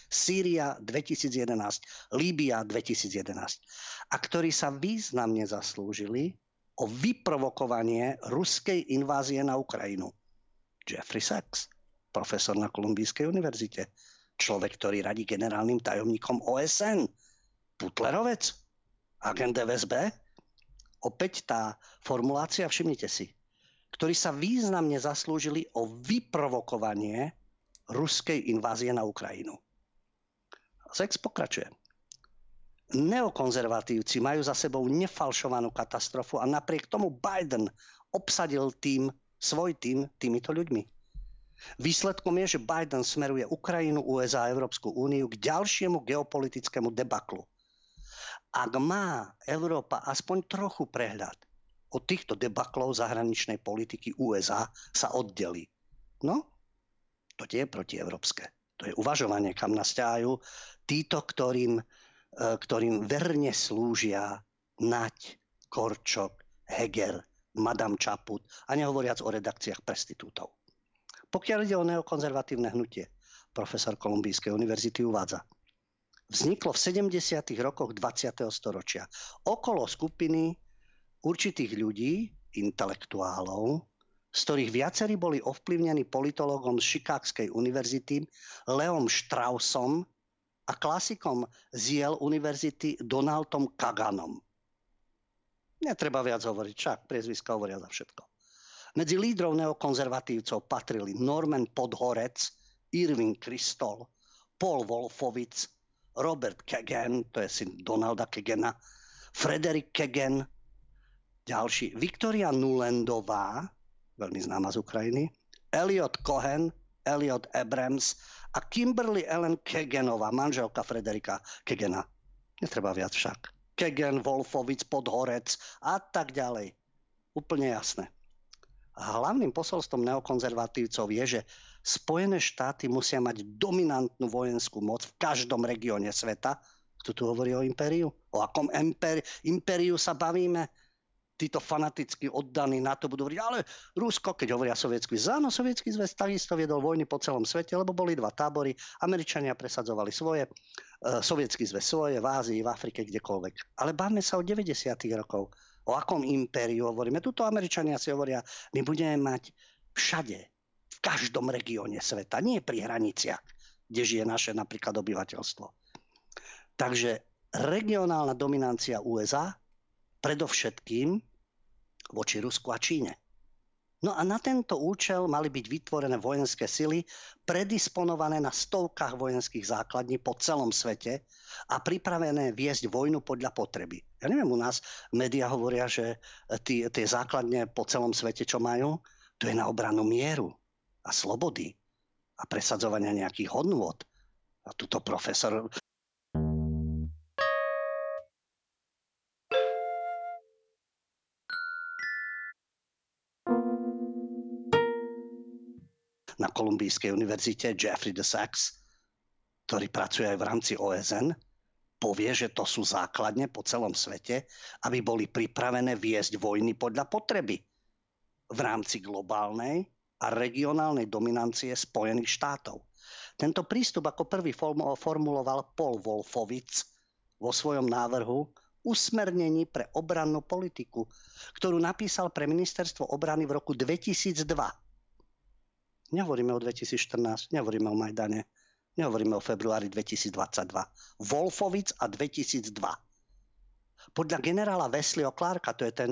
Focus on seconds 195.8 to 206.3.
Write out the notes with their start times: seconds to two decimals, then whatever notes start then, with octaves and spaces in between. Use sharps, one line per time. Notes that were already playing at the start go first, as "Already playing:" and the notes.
196.35 D#2
197.38 C#5 D#5
199.52 A4 C5 F5
201.50 F6 F#6
201.99 A6 B6
203.47 A#3 B3 F4
204.73 A#4